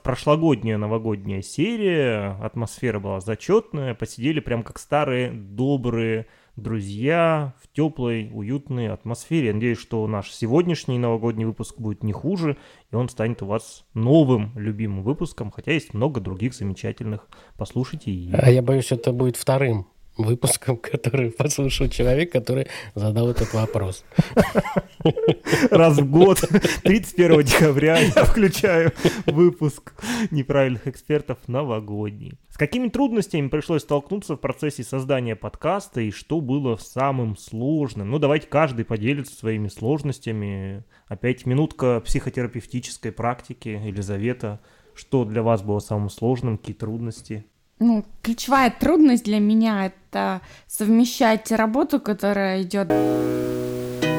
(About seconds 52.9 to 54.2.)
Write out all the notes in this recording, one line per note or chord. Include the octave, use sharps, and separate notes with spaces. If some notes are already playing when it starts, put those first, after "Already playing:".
Already playing: B2 G#3 B3 D#4 F#4 G#4
D#3 B4 D#5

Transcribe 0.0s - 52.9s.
прошлогодняя новогодняя серия, атмосфера была зачетная, посидели прям как старые добрые друзья в теплой, уютной атмосфере. Я надеюсь, что наш сегодняшний новогодний выпуск будет не хуже, и он станет у вас новым любимым выпуском, хотя есть много других замечательных. Послушайте и а я боюсь, это будет вторым выпуском, который послушал человек, который задал этот вопрос. раз в год, 31 декабря, я включаю выпуск неправильных экспертов новогодний. С какими трудностями пришлось столкнуться в процессе создания подкаста и что было самым сложным? Ну, давайте каждый поделится своими сложностями. Опять минутка психотерапевтической практики. Елизавета, что для вас было самым сложным, какие трудности? Ну, ключевая трудность для меня это совмещать работу, которая идет